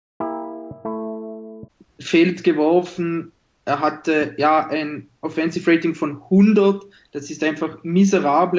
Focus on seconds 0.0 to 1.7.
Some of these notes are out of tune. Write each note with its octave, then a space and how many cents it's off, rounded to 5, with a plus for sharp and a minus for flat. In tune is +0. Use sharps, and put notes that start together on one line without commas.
A#3 +0 E4 -5 G4 +40
A3 +0 E4 +15